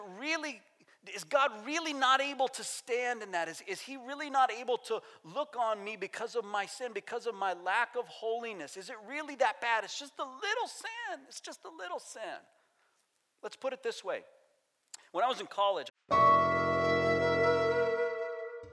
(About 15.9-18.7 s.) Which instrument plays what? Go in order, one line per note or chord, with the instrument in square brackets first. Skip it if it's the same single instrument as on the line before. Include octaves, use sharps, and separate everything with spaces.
[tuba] F1 [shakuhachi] A#4 [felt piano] D5 C#6 [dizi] E5